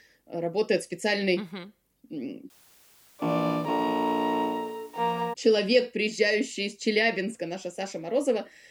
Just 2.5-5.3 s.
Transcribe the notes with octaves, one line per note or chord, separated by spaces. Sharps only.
A#1 E3 D5
A#1 A4 A#5
F3 A#3 A#5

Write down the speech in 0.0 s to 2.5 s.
э, работает специальный uh-huh.